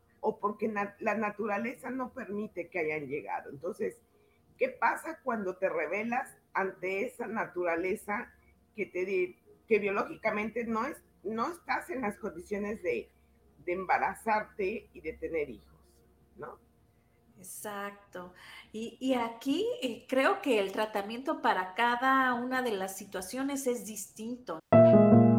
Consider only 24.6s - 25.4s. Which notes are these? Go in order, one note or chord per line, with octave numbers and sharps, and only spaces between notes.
A#2 E5
G#3
A#2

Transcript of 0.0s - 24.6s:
o porque la naturaleza no permite que hayan llegado. Entonces, ¿qué pasa cuando te revelas ante esa naturaleza que te que biológicamente no es no estás en las condiciones de, de embarazarte y de tener hijos, ¿no? Exacto. Y, aquí eh, creo que el tratamiento para cada una de las situaciones es distinto,